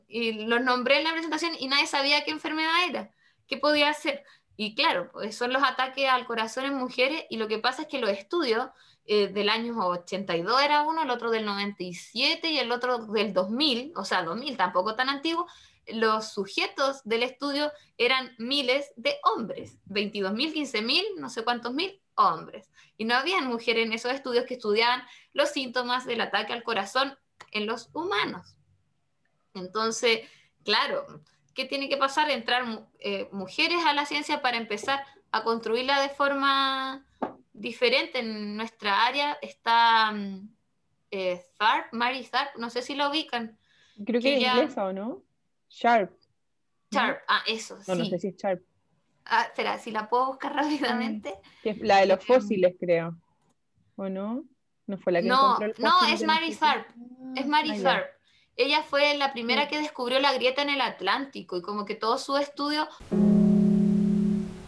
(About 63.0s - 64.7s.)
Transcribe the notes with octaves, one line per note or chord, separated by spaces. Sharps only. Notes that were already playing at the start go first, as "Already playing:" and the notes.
F3 G#3 F4 F#4